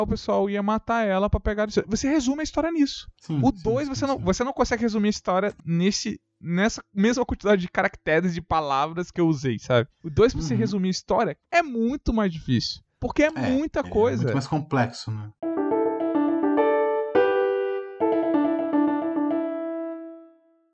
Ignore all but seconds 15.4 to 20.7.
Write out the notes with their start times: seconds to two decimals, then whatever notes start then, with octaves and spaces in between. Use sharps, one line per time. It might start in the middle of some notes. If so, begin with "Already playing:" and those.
15.43 E4
15.57 D4 G4
15.71 E4 A4
15.86 E4 A4
16.00 E4
16.15 D4
16.28 E4
16.43 D4 G4
16.57 A4 D5
17.15 G4 B4
18.00 E4 A4
18.12 E4
18.23 E4
18.34 D4
18.45 E4
18.59 E4
18.73 D4
18.87 D4
19.02 E4
19.16 D4
19.31 E4